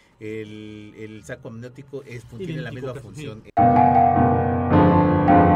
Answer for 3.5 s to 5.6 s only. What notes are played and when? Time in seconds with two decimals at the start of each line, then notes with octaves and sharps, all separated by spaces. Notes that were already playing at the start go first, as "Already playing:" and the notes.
3.57 F#1 E2 B2 F5 G5
3.76 F#5 G#5
3.95 F5 G5
4.14 F#1 E2 B2
4.70 G1 F2 D3 F3 G#3
5.28 G1 F2 D3 F3 G#3 F5 G5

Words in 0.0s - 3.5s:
El, el saco amniótico es, tiene la misma casi, función sí.